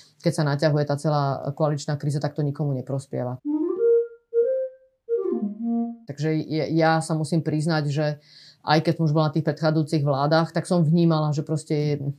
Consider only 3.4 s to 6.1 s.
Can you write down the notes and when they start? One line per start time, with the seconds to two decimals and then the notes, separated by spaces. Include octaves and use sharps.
3.45 D4
3.53 D#4
3.61 F4
3.69 G4
3.77 A#4
4.33 A#4
4.43 C5
5.08 A#4
5.17 G4
5.25 F4
5.32 A#3
5.41 G#3
5.57 A#3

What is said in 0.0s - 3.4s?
keď sa naťahuje tá celá koaličná kríza, tak to nikomu neprospieva.